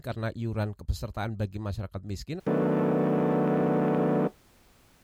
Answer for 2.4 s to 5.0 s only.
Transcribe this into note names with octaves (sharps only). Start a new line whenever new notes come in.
D#3 F#3 A3 B3 D4